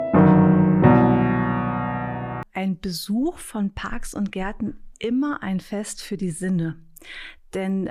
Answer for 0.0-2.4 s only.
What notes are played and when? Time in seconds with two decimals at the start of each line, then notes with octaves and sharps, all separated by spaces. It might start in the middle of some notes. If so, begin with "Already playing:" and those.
Already playing: E5
0.14 G1 F#2 D#3 F#3
0.82 C2 B2 F#3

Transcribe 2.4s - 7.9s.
ein Besuch von Parks und Gärten immer ein Fest für die Sinne. Denn